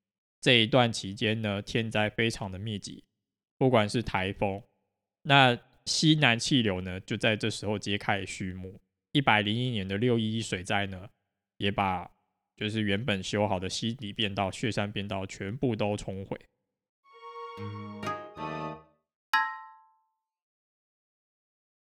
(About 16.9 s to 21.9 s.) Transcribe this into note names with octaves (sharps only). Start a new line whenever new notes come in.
A#4 C#6
G#2
F3 D#4 F#4 G#4 A#4
D#2 F#3 A3 D#4 D5 D#6
A5 C6 E6 G#6 A#6